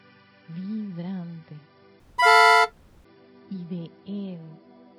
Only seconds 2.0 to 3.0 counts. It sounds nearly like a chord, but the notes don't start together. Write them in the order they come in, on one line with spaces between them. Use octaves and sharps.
B5 F5 A4